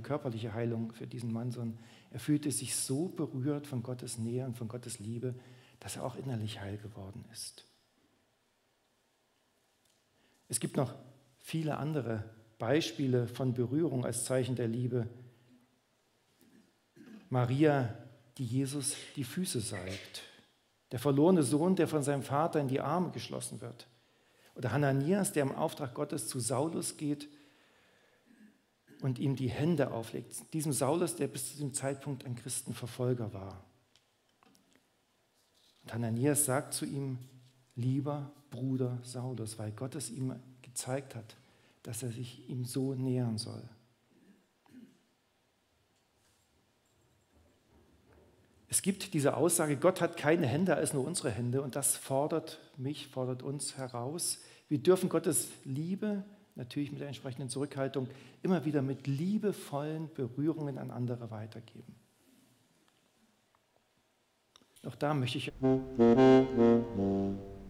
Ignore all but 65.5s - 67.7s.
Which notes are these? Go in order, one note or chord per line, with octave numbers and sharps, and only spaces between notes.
C3
A#2
C3
A#2
G2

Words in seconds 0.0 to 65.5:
körperliche Heilung für diesen Mann, sondern er fühlte sich so berührt von Gottes Nähe und von Gottes Liebe, dass er auch innerlich heil geworden ist. Es gibt noch viele andere Beispiele von Berührung als Zeichen der Liebe. Maria, die Jesus die Füße salbt. Der verlorene Sohn, der von seinem Vater in die Arme geschlossen wird. Oder Hananias, der im Auftrag Gottes zu Saulus geht und ihm die Hände auflegt. Diesem Saulus, der bis zu dem Zeitpunkt ein Christenverfolger war. Und Hananias sagt zu ihm, lieber Bruder Saulus, weil Gott es ihm gezeigt hat, dass er sich ihm so nähern soll. Es gibt diese Aussage, Gott hat keine Hände als nur unsere Hände und das fordert mich, fordert uns heraus. Wir dürfen Gottes Liebe, natürlich mit der entsprechenden Zurückhaltung, immer wieder mit liebevollen Berührungen an andere weitergeben. Auch da möchte ich